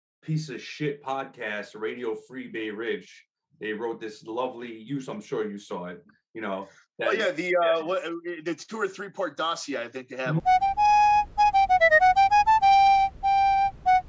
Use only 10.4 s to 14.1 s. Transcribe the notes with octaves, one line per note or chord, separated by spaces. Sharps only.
F#5
G5
G#5
G#5
G5
F#5
E5
D#5
F#5
G5
G#5
A5
G5
G5
F#5